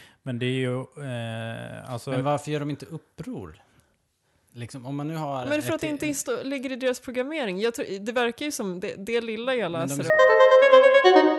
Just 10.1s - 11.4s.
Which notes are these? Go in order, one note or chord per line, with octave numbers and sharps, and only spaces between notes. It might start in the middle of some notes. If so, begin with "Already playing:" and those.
Already playing: D#5
C5
A4
C5
C5
C#5
C5
C#5
C#5
F#4
D#4